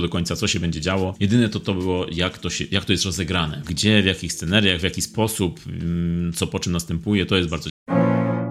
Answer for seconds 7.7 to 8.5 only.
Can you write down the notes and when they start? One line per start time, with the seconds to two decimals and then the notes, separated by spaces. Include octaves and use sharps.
7.87 A#2 E3 F3 C#4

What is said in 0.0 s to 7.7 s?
do końca, co się będzie działo. Jedyne to to było, jak to, się, jak to jest rozegrane. Gdzie, w jakich scenariach, w jaki sposób, mm, co po czym następuje, to jest bardzo